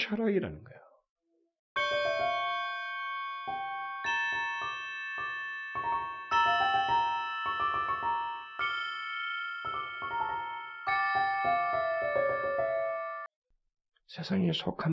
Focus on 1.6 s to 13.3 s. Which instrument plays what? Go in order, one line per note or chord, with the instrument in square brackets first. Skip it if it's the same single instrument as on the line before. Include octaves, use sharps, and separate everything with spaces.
[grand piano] D5 [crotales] C#6 G6 C#7 G7
[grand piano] D5
E5
F5
G5
[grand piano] A#5 [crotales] A6 E7 G7
[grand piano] A#5
D6
D6
C#6
A#5
C#6
[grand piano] A#5 [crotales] E6 A6 E7 G7
[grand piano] F5
G5
G5
A#5
C#6
D6
D6
C#6
A#5
[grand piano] D6 [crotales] F6 C#7 G7
[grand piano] E6
D6
C#6
A#5
A5
A#5
[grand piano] G5 [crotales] D6 A6 C#7
[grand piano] G5
F5
E5
D5
C#5
C#5
C#5
E5